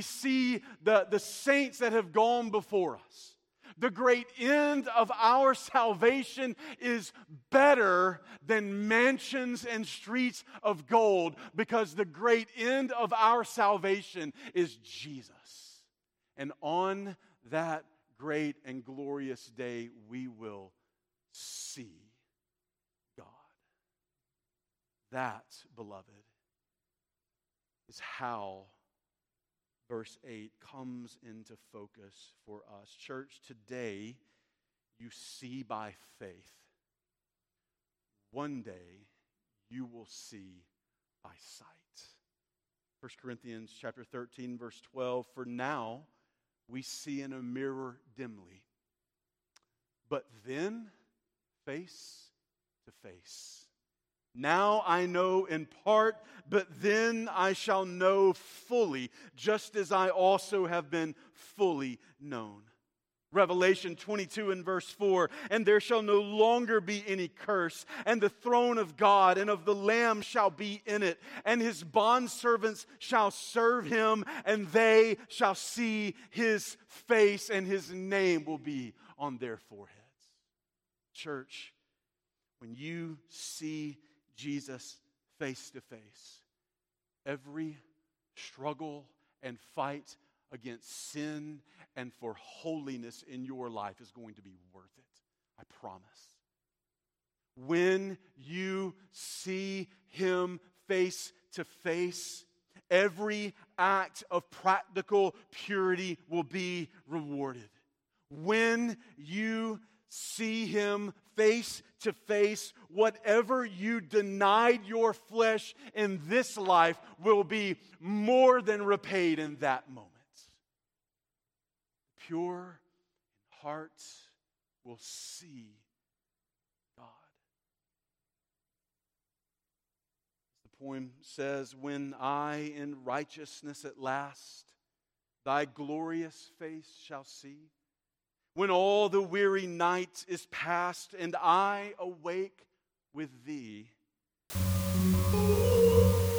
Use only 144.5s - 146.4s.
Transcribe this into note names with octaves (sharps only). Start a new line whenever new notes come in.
F#2
F#2
F#3
F#2
F#2 G#4
G#4
F#2 A#4
B4
F#2 A#4
A#4
F#2 B4
F#2 A#4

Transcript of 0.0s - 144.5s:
see the, the saints that have gone before us. The great end of our salvation is better than mansions and streets of gold because the great end of our salvation is Jesus. And on that great and glorious day, we will see God. That, beloved, is how verse 8 comes into focus for us. Church, today you see by faith. One day you will see by sight. 1 Corinthians chapter 13 verse 12 for now we see in a mirror dimly but then face to face Now I know in part, but then I shall know fully, just as I also have been fully known. Revelation 22 and verse 4 And there shall no longer be any curse, and the throne of God and of the Lamb shall be in it, and his bondservants shall serve him, and they shall see his face, and his name will be on their foreheads. Church, when you see Jesus face to face, every struggle and fight against sin and for holiness in your life is going to be worth it. I promise. When you see Him face to face, every act of practical purity will be rewarded. When you see him face to face, whatever you denied your flesh in this life will be more than repaid in that moment. Pure in heart will see God. As the poem says, When I in righteousness at last thy glorious face shall see, when all the weary night is past and I awake with thee